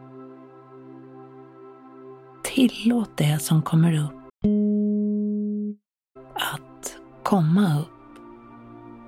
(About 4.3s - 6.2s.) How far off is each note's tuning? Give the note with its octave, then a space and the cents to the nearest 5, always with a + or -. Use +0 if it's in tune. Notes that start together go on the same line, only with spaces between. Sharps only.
G#3 +5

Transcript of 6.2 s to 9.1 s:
att komma upp.